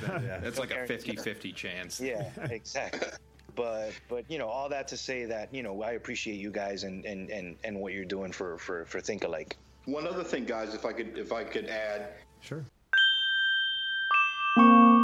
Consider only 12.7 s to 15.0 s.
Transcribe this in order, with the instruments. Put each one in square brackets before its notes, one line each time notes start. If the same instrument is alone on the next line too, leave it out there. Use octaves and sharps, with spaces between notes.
[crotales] G6 G7
D6 E7
[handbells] A#3 C4 C#6